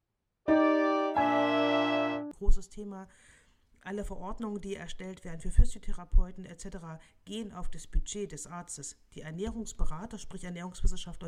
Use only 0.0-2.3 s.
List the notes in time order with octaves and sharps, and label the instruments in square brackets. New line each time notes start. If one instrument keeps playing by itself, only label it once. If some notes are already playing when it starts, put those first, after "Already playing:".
[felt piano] D#4 [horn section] G4 D5
[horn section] A#2 E5 [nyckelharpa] D4 [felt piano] G#5